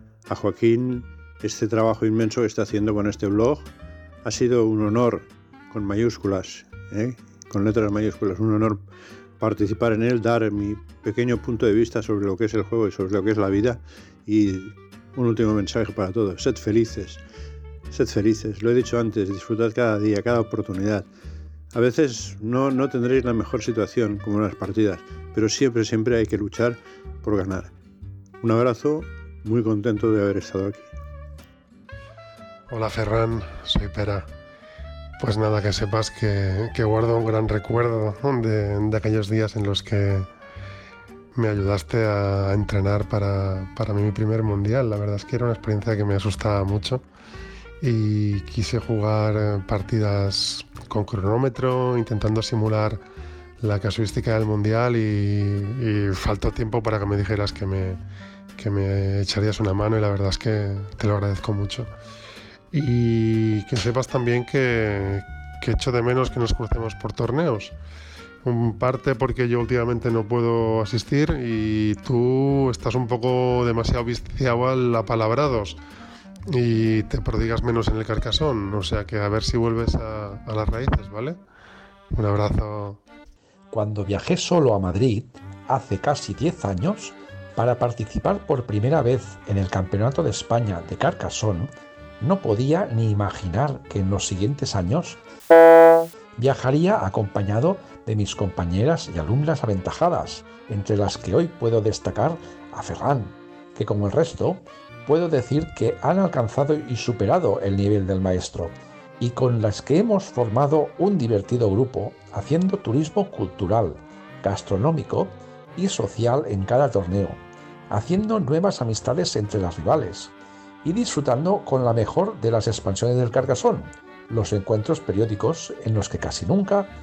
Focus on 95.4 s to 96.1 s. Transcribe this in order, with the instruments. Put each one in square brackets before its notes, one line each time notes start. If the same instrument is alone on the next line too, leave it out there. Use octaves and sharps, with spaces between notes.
[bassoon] E3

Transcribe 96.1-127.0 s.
viajaría acompañado de mis compañeras y alumnas aventajadas, entre las que hoy puedo destacar a Ferran, que como el resto puedo decir que han alcanzado y superado el nivel del maestro, y con las que hemos formado un divertido grupo haciendo turismo cultural, gastronómico y social en cada torneo, haciendo nuevas amistades entre las rivales y disfrutando con la mejor de las expansiones del Cargasón, los encuentros periódicos en los que casi nunca